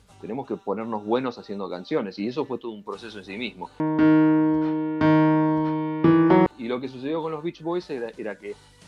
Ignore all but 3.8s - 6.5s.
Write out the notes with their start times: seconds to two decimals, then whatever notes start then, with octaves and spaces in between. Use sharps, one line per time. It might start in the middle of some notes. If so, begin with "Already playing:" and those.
Already playing: D#3
3.99 D#3
5.01 D#3
6.04 E3
6.30 F#3